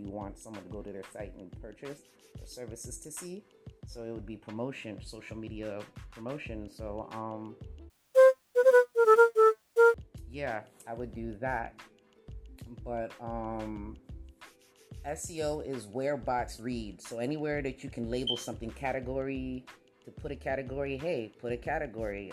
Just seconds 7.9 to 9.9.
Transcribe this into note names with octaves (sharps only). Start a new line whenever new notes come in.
C5
B4
C5
B4
A#4
A4
A#4
A4
A#4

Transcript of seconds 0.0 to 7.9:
you want someone to go to their site and purchase or services to see so it would be promotion social media promotion so um